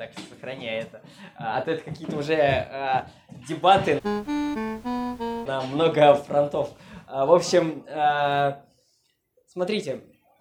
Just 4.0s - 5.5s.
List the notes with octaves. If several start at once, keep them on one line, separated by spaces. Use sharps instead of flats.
G#3
D4
A3
B3
A#3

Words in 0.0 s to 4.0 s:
так сохраняя это. А, а то это какие-то уже а, дебаты